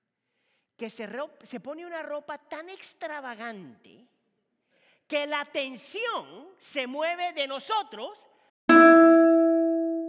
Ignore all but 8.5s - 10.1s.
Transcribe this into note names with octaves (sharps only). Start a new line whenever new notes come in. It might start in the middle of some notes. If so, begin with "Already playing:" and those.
E4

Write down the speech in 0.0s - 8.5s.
que se, se pone una ropa tan extravagante que la atención se mueve de nosotros